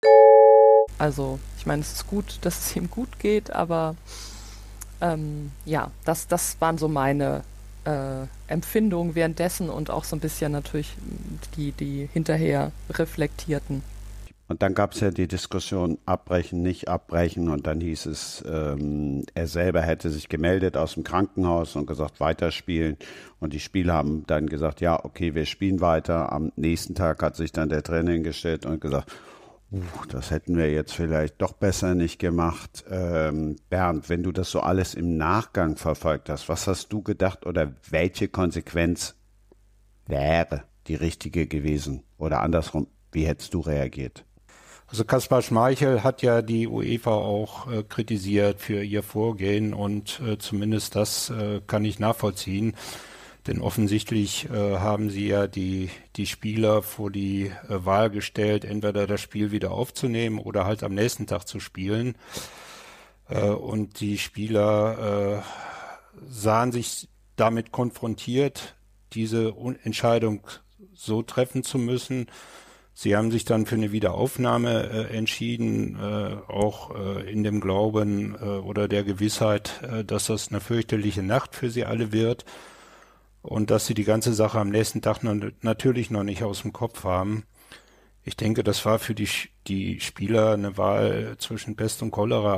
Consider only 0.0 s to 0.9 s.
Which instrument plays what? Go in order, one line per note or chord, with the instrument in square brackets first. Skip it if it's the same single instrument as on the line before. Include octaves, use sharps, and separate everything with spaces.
[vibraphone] A4 C#5 G#5